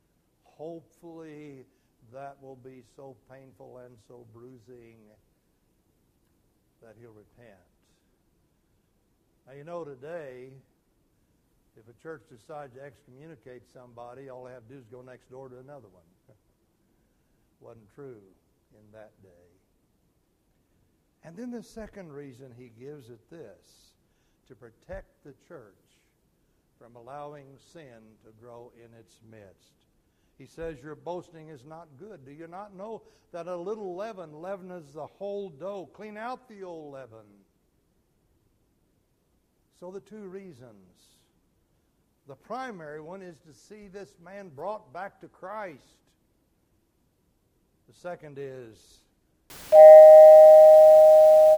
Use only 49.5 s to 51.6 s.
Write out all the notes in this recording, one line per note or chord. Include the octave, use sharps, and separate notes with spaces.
D#5 G5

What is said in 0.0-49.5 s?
hopefully that will be so painful and so bruising that he'll repent. Now, you know, today, if a church decides to excommunicate somebody, all they have to do is go next door to another one. Wasn't true in that day. And then the second reason he gives it this to protect the church from allowing sin to grow in its midst. He says, Your boasting is not good. Do you not know that a little leaven leavens the whole dough? Clean out the old leaven. So, the two reasons. The primary one is to see this man brought back to Christ. The second is,